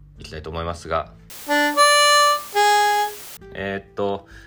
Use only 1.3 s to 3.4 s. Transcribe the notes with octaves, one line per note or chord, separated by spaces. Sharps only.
D4
D5
G#4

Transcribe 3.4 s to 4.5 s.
えー、っと、